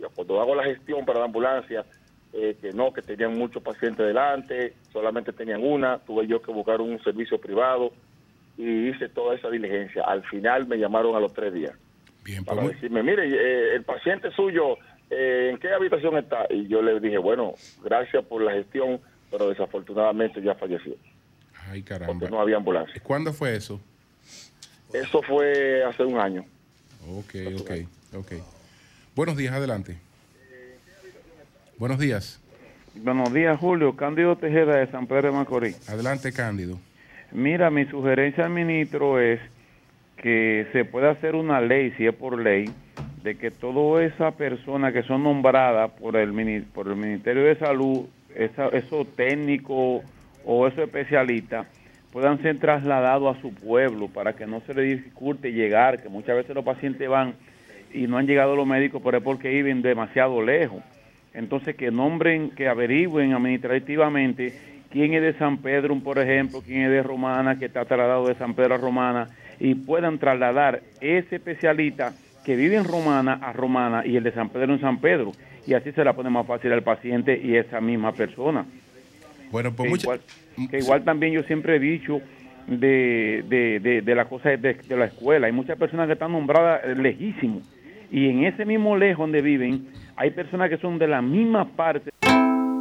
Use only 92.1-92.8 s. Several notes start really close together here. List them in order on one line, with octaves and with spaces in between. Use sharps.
A4 C4 E4